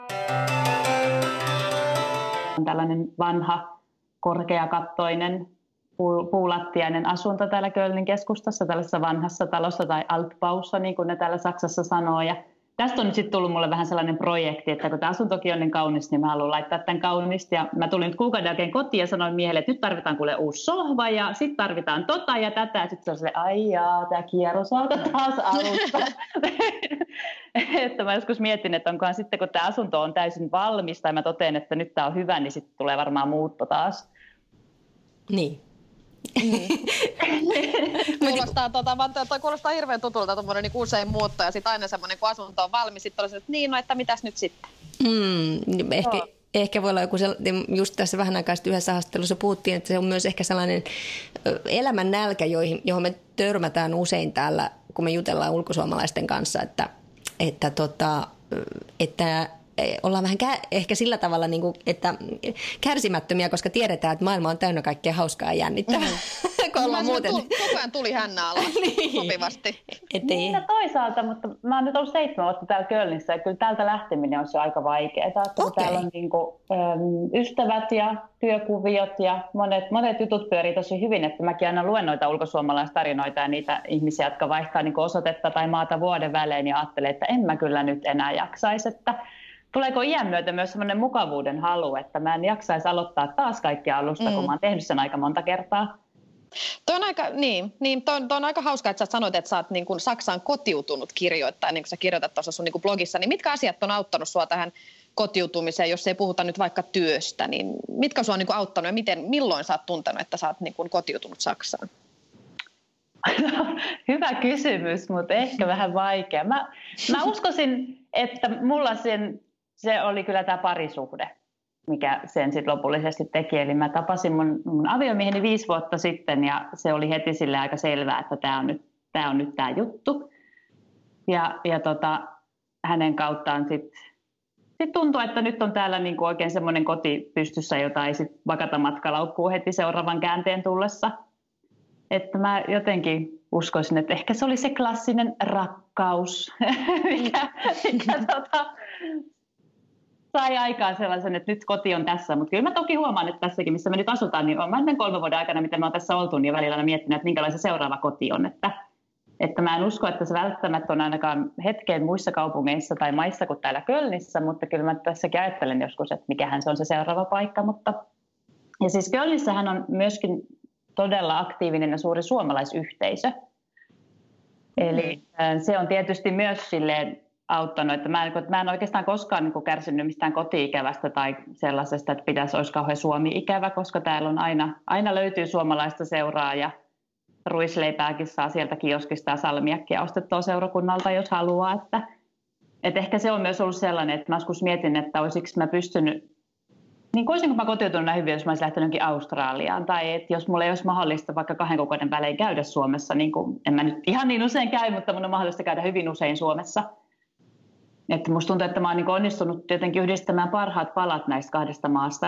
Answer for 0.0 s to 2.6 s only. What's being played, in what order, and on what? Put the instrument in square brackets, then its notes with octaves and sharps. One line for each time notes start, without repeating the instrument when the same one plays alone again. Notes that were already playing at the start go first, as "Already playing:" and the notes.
Already playing: [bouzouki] B3
G3
C3
C3 D4
A3 B3
F3 C4
C3
G3 E4
C3
D4
G3
D4
C3
D3 E4
A3
F3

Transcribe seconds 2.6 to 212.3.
on tällainen vanha korkeakattoinen puulattiainen asunto täällä Kölnin keskustassa, tällaisessa vanhassa talossa tai Altbaussa, niin kuin ne täällä Saksassa sanoo. Ja tästä on nyt sitten tullut mulle vähän sellainen projekti, että kun tämä asuntokin on niin kaunis, niin mä haluan laittaa tämän kaunista. Ja mä tulin nyt kuukauden jälkeen kotiin ja sanoin miehelle, että nyt tarvitaan kuule uusi sohva ja sitten tarvitaan tota ja tätä. Ja sitten se on silleen, ai jaa, tämä kierros alkoi taas alusta. että mä joskus mietin, että onkohan sitten kun tämä asunto on täysin valmis tai mä totean, että nyt tämä on hyvä, niin sitten tulee varmaan muutto taas. Niin, niin. kuulostaa, tota, toi kuulostaa hirveän tutulta tuommoinen niin usein muutto ja sitten aina semmoinen, kun asunto on valmis, sitten olisi, että niin, no että mitäs nyt sitten? Mm, ehkä, no. ehkä voi olla joku, just tässä vähän aikaa sitten yhdessä haastattelussa puhuttiin, että se on myös ehkä sellainen elämän nälkä, joihin, johon me törmätään usein täällä, kun me jutellaan ulkosuomalaisten kanssa, että, että, tota, että ollaan vähän kä- ehkä sillä tavalla, niin kuin, että kärsimättömiä, koska tiedetään, että maailma on täynnä kaikkea hauskaa ja jännittävää. Mm. kun ollaan muuten... Tuli, koko ajan tuli hännä alas niin. sopivasti. Niin, ja toisaalta, mutta mä oon nyt ollut seitsemän vuotta täällä Kölnissä ja kyllä täältä lähteminen on se aika vaikeaa. Okay. Täällä on niin kuin, äm, ystävät ja työkuviot ja monet, monet jutut pyörii tosi hyvin, että mäkin aina luen noita ulkosuomalaistarinoita ja niitä ihmisiä, jotka vaihtaa niin osoitetta tai maata vuoden välein ja ajattelee, että en mä kyllä nyt enää jaksaisi, että tuleeko iän myötä myös sellainen mukavuuden halu, että mä en jaksaisi aloittaa taas kaikkia alusta, mm. kun mä oon tehnyt sen aika monta kertaa. Tuo on aika, niin, niin toi, toi on aika hauska, että sä sanoit, että sä oot niin kuin Saksaan kotiutunut kirjoittaa, niin kuin sä kirjoitat tuossa sun niin kuin blogissa, niin mitkä asiat on auttanut sua tähän kotiutumiseen, jos ei puhuta nyt vaikka työstä, niin mitkä sua on niin kuin auttanut ja miten, milloin sä oot tuntenut, että sä oot niin kuin kotiutunut Saksaan? Hyvä kysymys, mutta ehkä vähän vaikea. Mä, mä uskoisin, että mulla sen se oli kyllä tämä parisuhde, mikä sen sitten lopullisesti teki. Eli mä tapasin mun, mun aviomieheni viisi vuotta sitten ja se oli heti sille aika selvää, että tämä on nyt tämä on nyt tämä juttu. Ja, ja tota, hänen kauttaan sitten sit tuntuu, että nyt on täällä niinku oikein semmoinen koti pystyssä, jota ei sitten vakata matkalaukkuu heti seuraavan käänteen tullessa. Että mä jotenkin uskoisin, että ehkä se oli se klassinen rakkaus, mikä, mikä tota, sai aikaan sellaisen, että nyt koti on tässä, mutta kyllä mä toki huomaan, että tässäkin, missä me nyt asutaan, niin on mä kolme vuoden aikana, mitä me on tässä oltu, niin välillä miettinyt, että minkälainen se seuraava koti on, että, että mä en usko, että se välttämättä on ainakaan hetkeen muissa kaupungeissa tai maissa kuin täällä Kölnissä, mutta kyllä mä tässäkin ajattelen joskus, että mikähän se on se seuraava paikka, mutta ja siis Kölnissähän on myöskin todella aktiivinen ja suuri suomalaisyhteisö, Eli mm. se on tietysti myös silleen auttanut. Että mä, en, mä en oikeastaan koskaan niin kärsinyt mistään koti-ikävästä tai sellaisesta, että pitäisi olisi kauhean Suomi-ikävä, koska täällä on aina, aina löytyy suomalaista seuraa ja ruisleipääkin saa sieltä kioskista ja salmiakkia ostettua seurakunnalta, jos haluaa. Että, että ehkä se on myös ollut sellainen, että mä joskus mietin, että olisiko mä pystynyt niin kuin mä kotiutunut hyvin, jos mä olisin lähtenyt Australiaan, tai että jos mulla ei olisi mahdollista vaikka kahden kuukauden välein käydä Suomessa, niin kuin, en mä nyt ihan niin usein käy, mutta mun on mahdollista käydä hyvin usein Suomessa. Että musta tuntuu, että mä oon niin onnistunut jotenkin yhdistämään parhaat palat näistä kahdesta maasta,